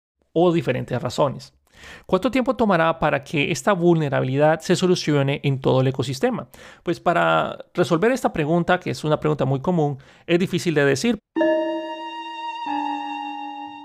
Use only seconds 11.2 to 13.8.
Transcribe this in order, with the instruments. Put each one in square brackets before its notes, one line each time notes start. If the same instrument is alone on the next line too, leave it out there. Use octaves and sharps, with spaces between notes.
[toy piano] E4 D#5 [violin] A#5
[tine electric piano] D4 G#5 A5